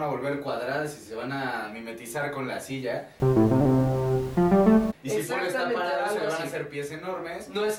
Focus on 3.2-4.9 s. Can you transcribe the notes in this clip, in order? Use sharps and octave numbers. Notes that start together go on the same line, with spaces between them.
C3
A2
C3
D3
C3
F3
G3
A3